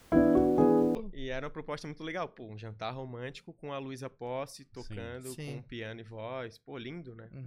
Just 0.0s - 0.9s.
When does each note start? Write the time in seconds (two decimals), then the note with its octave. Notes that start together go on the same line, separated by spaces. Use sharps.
0.12 E3 B3 D4 E4
0.35 F#4
0.58 E3 B3 D4 G#4